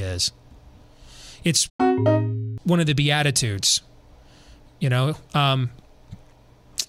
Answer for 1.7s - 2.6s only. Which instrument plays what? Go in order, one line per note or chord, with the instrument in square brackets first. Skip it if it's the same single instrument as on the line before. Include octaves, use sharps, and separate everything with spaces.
[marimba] C4 [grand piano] F#4
[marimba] A2
[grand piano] D#4